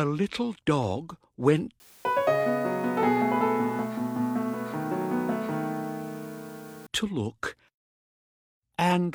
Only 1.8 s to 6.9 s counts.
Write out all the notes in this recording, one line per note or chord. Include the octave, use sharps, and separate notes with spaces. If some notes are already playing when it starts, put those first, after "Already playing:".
B4
C#5
C#3 D#5
B3
F#3
B3
A4
B2 G#4
A3
B4
A3 A4
B2
A3
B2
B2
A3
B3
D#3
F#3
B3
A3
D#3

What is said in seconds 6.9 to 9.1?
to look, and